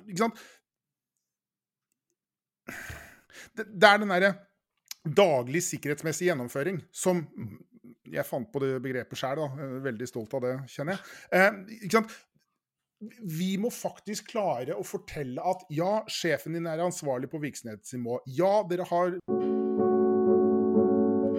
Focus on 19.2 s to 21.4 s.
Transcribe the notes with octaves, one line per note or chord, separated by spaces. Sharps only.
A3 C#4 F#4
A3 C#4 F#4
A3 C#4 F#4
A3 C#4 F#4
C#5